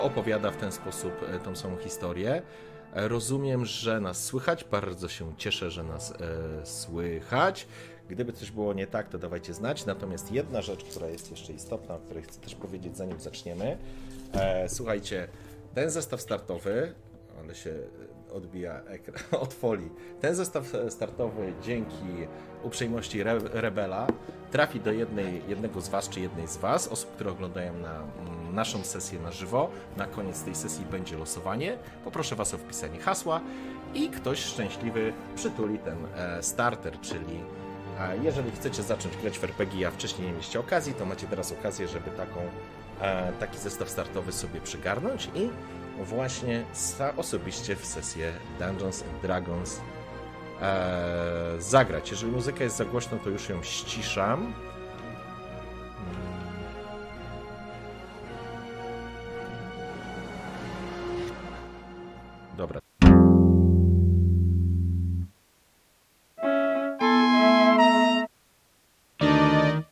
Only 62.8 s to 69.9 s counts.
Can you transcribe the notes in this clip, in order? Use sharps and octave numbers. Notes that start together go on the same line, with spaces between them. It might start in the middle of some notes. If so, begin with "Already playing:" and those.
F2 G3
C#4 E5
B3 E4 A4 G#5 C6
A3 E5
A#5
D2 D#3 D4 D5 D#5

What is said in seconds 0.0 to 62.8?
opowiada w ten sposób e, tą samą historię. E, Rozumiem, że nas słychać. Bardzo się cieszę, że nas e, słychać. Gdyby coś było nie tak, to dawajcie znać. Natomiast jedna rzecz, która jest jeszcze istotna, o której chcę też powiedzieć, zanim zaczniemy. E, słuchajcie, ten zestaw startowy, ale się odbija ekran od folii. Ten zestaw e, startowy dzięki uprzejmości Re Rebela trafi do jednej, jednego z Was czy jednej z Was, osób, które oglądają na mm, naszą sesję na żywo. Na koniec tej sesji będzie losowanie. Poproszę Was o wpisanie hasła i ktoś szczęśliwy przytuli ten e, starter, czyli a jeżeli chcecie zacząć grać w RPG, a wcześniej nie mieliście okazji, to macie teraz okazję, żeby taką, e, taki zestaw startowy sobie przygarnąć i właśnie osobiście w sesję Dungeons and Dragons e, zagrać. Jeżeli muzyka jest za głośna, to już ją ściszam. Mm. Dobra,